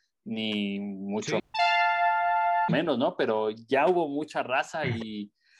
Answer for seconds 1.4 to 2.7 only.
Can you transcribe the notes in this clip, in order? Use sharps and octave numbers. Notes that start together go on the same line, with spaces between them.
F5 A5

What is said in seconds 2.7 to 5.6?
menos, ¿no? Pero ya hubo mucha raza y,